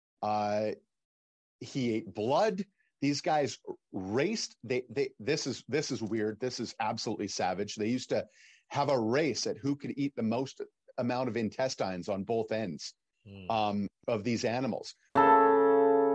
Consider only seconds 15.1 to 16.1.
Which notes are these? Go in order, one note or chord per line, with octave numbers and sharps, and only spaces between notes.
C#3 A4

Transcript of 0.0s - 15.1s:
uh, he ate blood. These guys raced. They, they, this is this is weird. This is absolutely savage. They used to have a race at who could eat the most amount of intestines on both ends mm. um, of these animals.